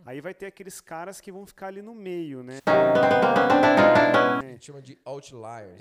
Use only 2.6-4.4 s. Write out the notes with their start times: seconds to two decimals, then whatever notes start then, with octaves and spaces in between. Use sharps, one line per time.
2.67 C3 D#3 F#3 C#4 D#4
2.95 B3
3.03 C4
3.11 B3
3.22 A#3 C4
3.36 B3 C#4
3.50 C4 D4
3.63 D4 E4
3.77 B2 G#3 D#4 F4
3.95 D4 E4
4.14 B3 C#4